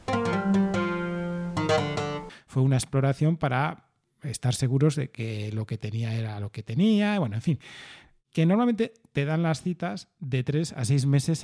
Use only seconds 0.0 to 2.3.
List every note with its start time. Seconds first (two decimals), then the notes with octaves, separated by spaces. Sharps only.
0.08 C4
0.13 A#3
0.25 F3
0.33 G3
0.54 G3
0.74 F3
1.57 D#3
1.69 D#3
1.78 D3
1.97 D3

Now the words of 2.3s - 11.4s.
fue una exploración para estar seguros de que lo que tenía era lo que tenía, bueno, en fin, que normalmente te dan las citas de tres a seis meses